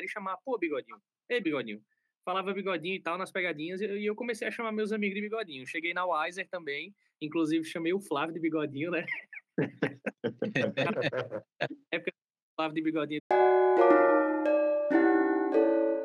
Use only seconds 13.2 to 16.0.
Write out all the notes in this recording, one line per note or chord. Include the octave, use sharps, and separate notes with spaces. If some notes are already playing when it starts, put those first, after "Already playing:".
F#4 D5 D#5 F#5 G#5
F4 A#4 C#5 F5 A5 D6
D#4
D5
C#4 D#4 E4 G4 F#5
E4 A4 C#5 D5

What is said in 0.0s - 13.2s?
e chamar, pô, bigodinho, ei, bigodinho. Falava bigodinho e tal nas pegadinhas, e eu comecei a chamar meus amigos de bigodinho. Cheguei na Wiser também, inclusive chamei o Flávio de bigodinho, né? época Flávio de bigodinho